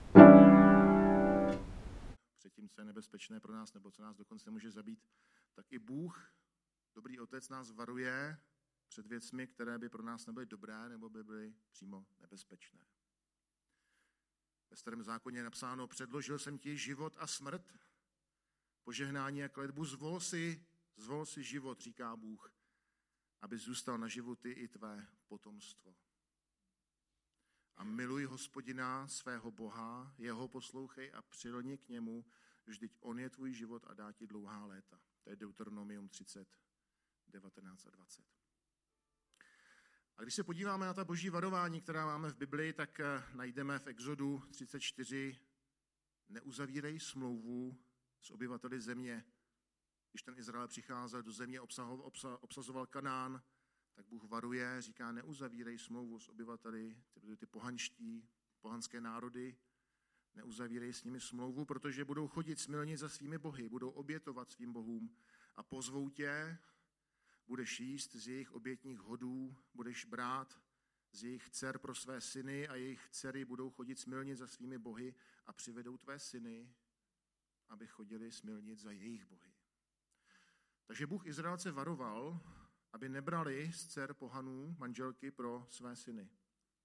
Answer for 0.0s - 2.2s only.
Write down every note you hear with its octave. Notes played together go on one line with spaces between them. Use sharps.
E3 G3 C#4 D4 E4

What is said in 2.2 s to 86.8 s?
před tím, co je nebezpečné pro nás, nebo co nás dokonce může zabít, tak i Bůh, dobrý otec, nás varuje před věcmi, které by pro nás nebyly dobré, nebo by byly přímo nebezpečné. Ve starém zákoně je napsáno, předložil jsem ti život a smrt, požehnání a kledbu, zvol si, zvol si život, říká Bůh, aby zůstal na životy i tvé potomstvo a miluj hospodina svého Boha, jeho poslouchej a přilni k němu, vždyť on je tvůj život a dá ti dlouhá léta. To je Deuteronomium 30, 19 a 20. A když se podíváme na ta boží varování, která máme v Biblii, tak eh, najdeme v Exodu 34 neuzavírej smlouvu s obyvateli země. Když ten Izrael přicházel do země, obsazoval Kanán, tak Bůh varuje, říká, neuzavírej smlouvu s obyvateli, ty, ty pohanští, pohanské národy, neuzavírej s nimi smlouvu, protože budou chodit smilně za svými bohy, budou obětovat svým bohům a pozvou tě, budeš jíst z jejich obětních hodů, budeš brát z jejich dcer pro své syny a jejich dcery budou chodit smilně za svými bohy a přivedou tvé syny, aby chodili smilnit za jejich bohy. Takže Bůh Izraelce varoval, aby nebrali z dcer pohanů manželky pro své syny.